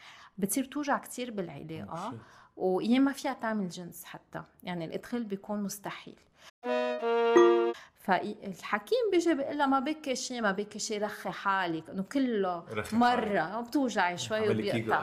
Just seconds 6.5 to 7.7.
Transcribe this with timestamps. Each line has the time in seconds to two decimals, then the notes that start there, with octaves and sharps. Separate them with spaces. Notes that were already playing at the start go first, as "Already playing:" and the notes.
6.65 B3 D#5
7.01 A#3 A#4
7.36 F4 D6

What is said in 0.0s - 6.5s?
بتصير توجع كتير بالعلاقة. وهي ما فيها تعمل جنس حتى. يعني الإدخال بيكون مستحيل.